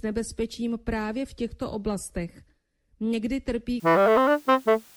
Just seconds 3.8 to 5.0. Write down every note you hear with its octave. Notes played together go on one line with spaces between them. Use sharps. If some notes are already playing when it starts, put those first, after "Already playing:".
E3
G3
A3
C4
D4
C4
A3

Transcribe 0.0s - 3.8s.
nebezpečím právě v těchto oblastech. Někdy trpí